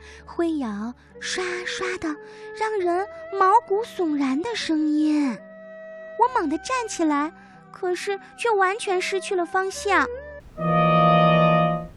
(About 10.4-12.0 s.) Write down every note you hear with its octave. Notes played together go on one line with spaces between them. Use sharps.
E3 F3 A#3 D5 D#5